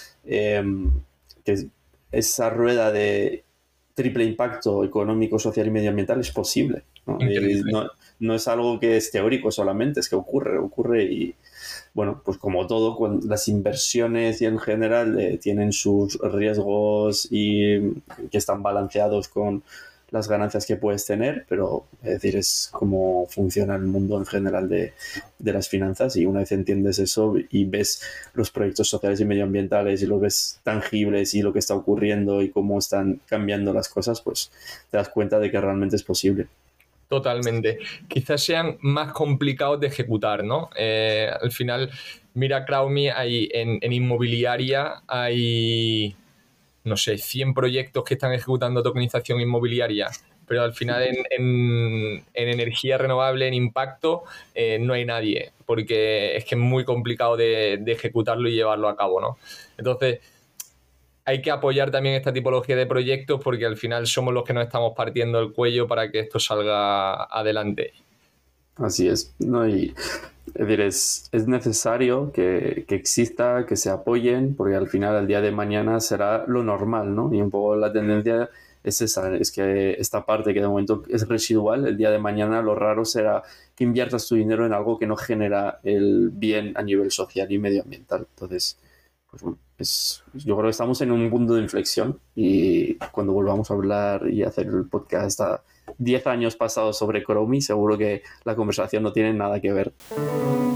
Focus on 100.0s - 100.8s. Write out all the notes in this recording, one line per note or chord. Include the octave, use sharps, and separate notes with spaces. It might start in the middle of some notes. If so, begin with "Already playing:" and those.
A3
D3
B3
C#3
B3